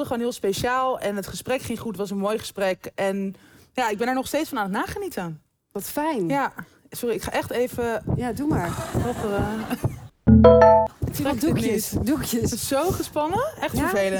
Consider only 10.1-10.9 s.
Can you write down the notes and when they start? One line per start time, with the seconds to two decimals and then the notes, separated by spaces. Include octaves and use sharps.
10.27 E2 B2 A3
10.44 B4 E5
10.61 E5 A5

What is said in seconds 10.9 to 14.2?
Ik doekjes. Doekjes. Zo gespannen. Echt Ja, vervelend.